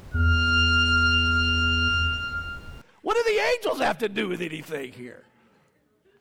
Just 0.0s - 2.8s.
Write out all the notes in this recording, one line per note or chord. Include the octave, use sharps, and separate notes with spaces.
E2 F6